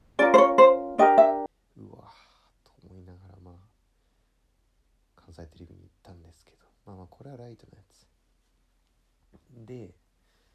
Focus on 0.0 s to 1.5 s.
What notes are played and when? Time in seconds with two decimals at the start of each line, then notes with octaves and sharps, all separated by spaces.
0.19 C#4 F4 A#4 D5
0.34 C5
0.38 C#5
0.58 C5
0.98 D4 G4 A#4 D#5
1.18 E5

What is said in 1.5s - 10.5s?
うわーと思いながらまあ関西テレビに行ったんですけどまあまあこれはライトのやつ。で